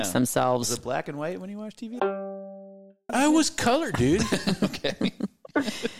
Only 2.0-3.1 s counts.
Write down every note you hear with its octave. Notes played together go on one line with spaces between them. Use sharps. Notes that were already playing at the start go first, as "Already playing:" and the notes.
G3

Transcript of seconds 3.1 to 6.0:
I was color, dude. okay.